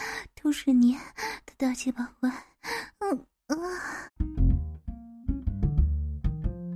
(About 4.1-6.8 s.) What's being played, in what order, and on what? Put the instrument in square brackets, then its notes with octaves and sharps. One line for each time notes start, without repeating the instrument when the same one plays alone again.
[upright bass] D#4
F1
D#2
A#3
C#4
G2
D3
D2
D#3
F3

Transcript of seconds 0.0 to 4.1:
都是你的大鸡巴乖，嗯啊